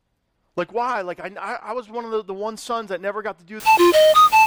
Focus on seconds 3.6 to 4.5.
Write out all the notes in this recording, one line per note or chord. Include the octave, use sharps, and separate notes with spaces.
A5
F4
D#5
D#6
A5